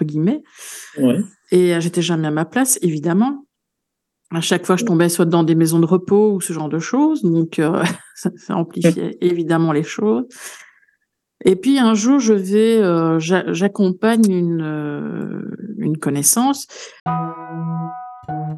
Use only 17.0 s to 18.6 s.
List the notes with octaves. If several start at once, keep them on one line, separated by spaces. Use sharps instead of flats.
E3 F#5 B5 D#6
D#3 F#5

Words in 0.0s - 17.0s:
guillemets. Ouais. Et j'étais jamais à ma place, évidemment. À chaque fois, je tombais soit dans des maisons de repos ou ce genre de choses, donc ça, ça amplifiait évidemment les choses. Et puis un jour, je vais, euh, j'accompagne une, euh, une connaissance